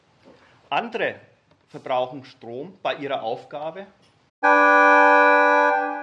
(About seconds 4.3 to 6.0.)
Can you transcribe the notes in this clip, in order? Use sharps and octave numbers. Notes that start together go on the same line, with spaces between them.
D4 B4 G5 G#5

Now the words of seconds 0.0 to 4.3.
Andere verbrauchen Strom bei ihrer Aufgabe,